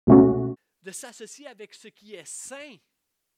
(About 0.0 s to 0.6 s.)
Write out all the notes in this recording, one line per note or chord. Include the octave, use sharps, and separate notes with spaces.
C#2 B2 A3 C#4 F#4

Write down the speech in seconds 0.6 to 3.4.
de s'associer avec ce qui est saint,